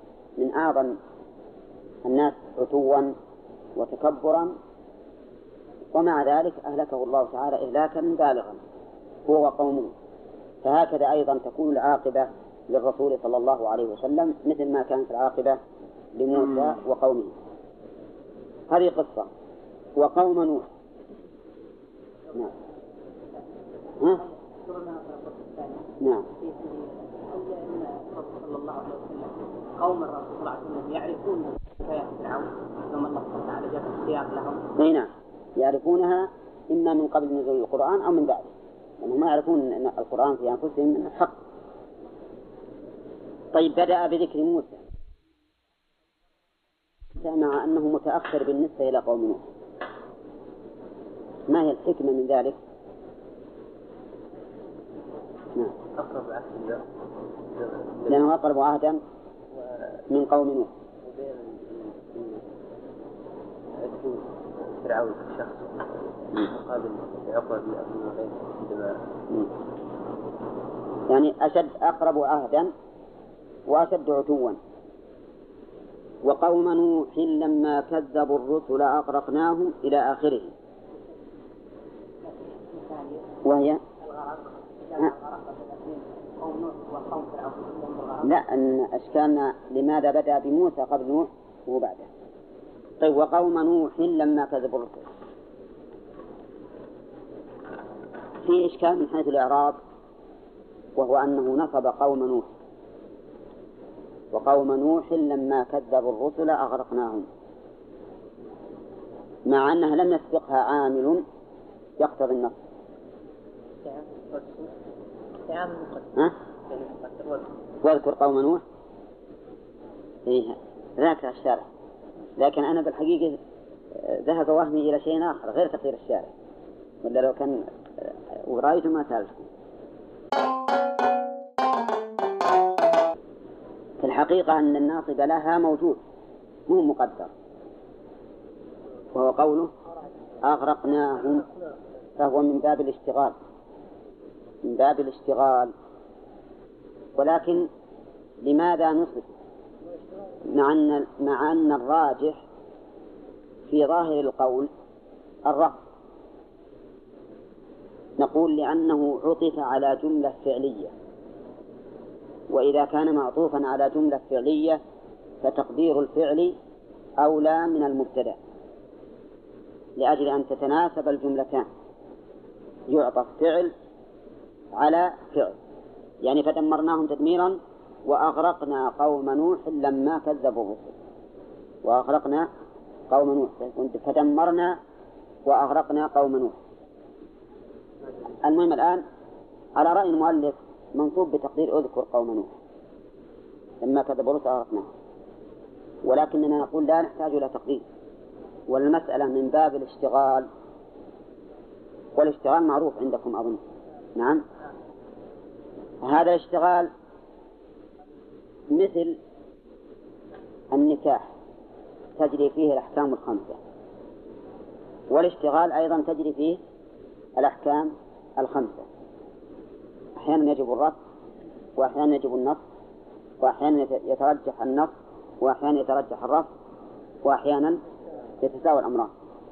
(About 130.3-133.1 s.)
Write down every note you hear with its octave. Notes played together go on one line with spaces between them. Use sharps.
C#4
C4
B3 C#4
B3 C#4
C4
A#3
A3
G3
F3
F#3
E3
E3